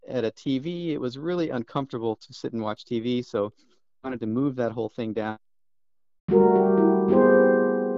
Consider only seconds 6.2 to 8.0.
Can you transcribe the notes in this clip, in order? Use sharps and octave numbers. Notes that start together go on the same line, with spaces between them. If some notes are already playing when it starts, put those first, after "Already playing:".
G3 A3 F#4 A#4
G4
E4
B3 E4 G4 G#4 C5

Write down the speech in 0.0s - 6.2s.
at a TV, it was really uncomfortable to sit and watch TV. So I wanted to move that whole thing down.